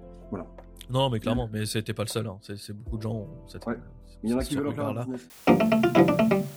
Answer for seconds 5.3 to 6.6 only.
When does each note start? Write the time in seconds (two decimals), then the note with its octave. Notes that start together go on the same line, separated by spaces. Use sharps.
5.47 G2 D3 F3 A#3
5.60 A3
5.72 A3
5.84 F4
5.95 G2 D3 F3 E4
6.08 D4
6.19 A3
6.31 G3